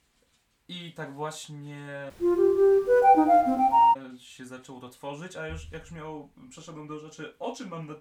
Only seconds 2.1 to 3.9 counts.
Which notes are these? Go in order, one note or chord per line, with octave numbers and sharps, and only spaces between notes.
F4
G4
G4
B4
G5
D#4
F5
C4
G5
A#5